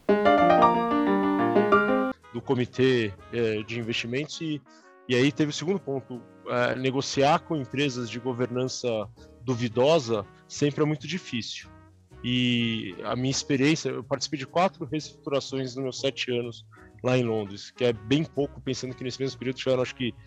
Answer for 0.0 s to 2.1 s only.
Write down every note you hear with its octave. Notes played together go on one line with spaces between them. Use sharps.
G#3
D4 D5 F5
F3 D5 F5
D#5 G5
A#3 A#5 D6
A#3
D4
G3
D4
A#2
G#3
G#3 D6 F6
C4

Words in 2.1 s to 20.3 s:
do comitê eh, de investimentos e, e aí teve o segundo ponto, negociar com empresas de governança duvidosa sempre é muito difícil. E a minha experiência, eu participei de quatro reestruturações nos meus sete anos lá em Londres, que é bem pouco, pensando que nesse mesmo período tiveram acho que